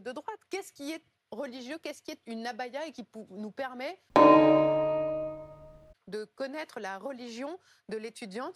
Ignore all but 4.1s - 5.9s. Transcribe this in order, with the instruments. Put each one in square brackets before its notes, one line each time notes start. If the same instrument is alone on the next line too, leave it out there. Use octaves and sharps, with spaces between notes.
[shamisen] D3 [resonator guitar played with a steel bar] D#4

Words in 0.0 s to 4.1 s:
de droite Qu'est-ce qui est religieux Qu'est-ce qui est une abaya et qui nous permet